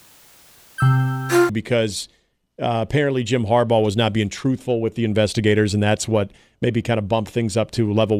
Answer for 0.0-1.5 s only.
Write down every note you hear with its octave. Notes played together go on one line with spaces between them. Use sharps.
C3 E6 G6
F4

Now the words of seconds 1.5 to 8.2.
because uh, apparently Jim Harbaugh was not being truthful with the investigators, and that's what maybe kind of bumped things up to level